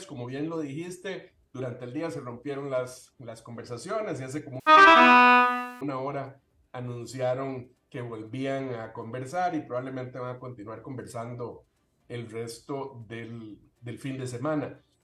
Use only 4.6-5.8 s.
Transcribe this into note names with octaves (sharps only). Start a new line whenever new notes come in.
D#4
G4
E4
B3